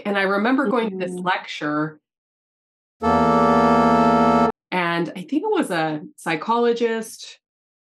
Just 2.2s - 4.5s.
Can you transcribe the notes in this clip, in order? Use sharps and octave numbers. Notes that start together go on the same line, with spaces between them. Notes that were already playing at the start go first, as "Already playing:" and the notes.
E2 A#3 A4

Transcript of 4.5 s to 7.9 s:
and I think it was a psychologist.